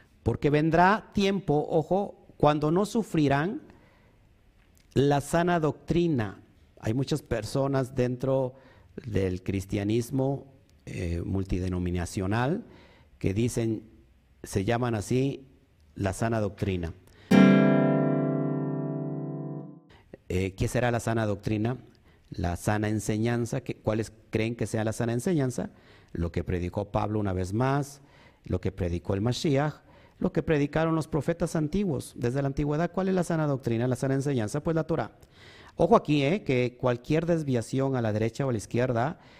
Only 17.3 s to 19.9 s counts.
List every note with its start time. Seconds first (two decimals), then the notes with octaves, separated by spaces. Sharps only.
17.31 D3 E3 G3 A#3 C4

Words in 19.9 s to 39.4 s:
Eh, ¿Qué será la sana doctrina? La sana enseñanza, que, ¿cuáles creen que sea la sana enseñanza? Lo que predicó Pablo una vez más, lo que predicó el Mashiach, lo que predicaron los profetas antiguos desde la antigüedad. ¿Cuál es la sana doctrina, la sana enseñanza? Pues la Torah. Ojo aquí, eh, que cualquier desviación a la derecha o a la izquierda